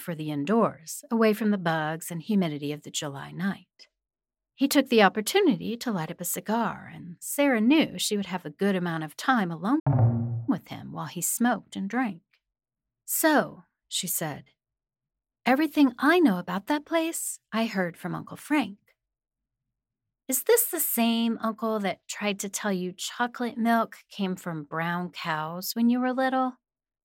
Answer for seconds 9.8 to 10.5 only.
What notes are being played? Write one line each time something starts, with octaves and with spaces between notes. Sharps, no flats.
C#3
B2
A#2